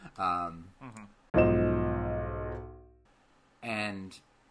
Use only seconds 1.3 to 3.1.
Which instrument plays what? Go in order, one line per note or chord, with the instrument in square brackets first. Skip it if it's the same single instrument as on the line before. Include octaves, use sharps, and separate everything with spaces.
[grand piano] B1 G#2 F3 C5 D#5 E7